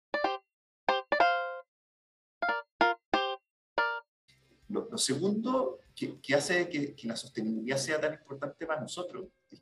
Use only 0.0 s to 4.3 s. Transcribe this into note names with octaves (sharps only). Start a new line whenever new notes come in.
D5
G4 C5
G4 C5
D5
C5 F5
F5
A#4 D5
F4 A#4
G4 C5
A#4 D5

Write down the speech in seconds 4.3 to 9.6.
Lo, segundo que, que hace que, que, la sostenibilidad sea tan importante para nosotros es